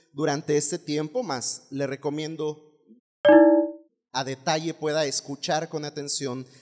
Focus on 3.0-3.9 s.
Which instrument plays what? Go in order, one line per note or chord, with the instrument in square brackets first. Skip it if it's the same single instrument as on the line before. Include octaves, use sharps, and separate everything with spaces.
[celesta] D5
D#4
E4